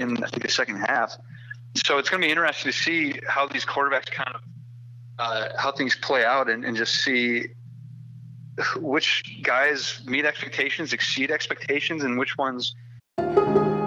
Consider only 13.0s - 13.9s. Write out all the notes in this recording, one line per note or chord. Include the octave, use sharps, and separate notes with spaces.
D#2 F4 F5
G#4 G#5
D#3 G#3 C#4
G#4 G#5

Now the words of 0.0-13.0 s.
in I think the second half. So it's going to be interesting to see how these quarterbacks kind of uh, how things play out and, and just see which guys meet expectations, exceed expectations, and which ones